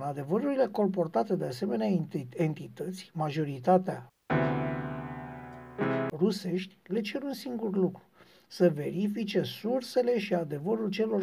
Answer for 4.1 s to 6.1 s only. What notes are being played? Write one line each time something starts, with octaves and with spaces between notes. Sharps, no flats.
D2 C3 E3 B3
C3 E3 G#3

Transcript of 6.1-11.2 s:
rusești, le cer un singur lucru. să verifice sursele și adevărul celor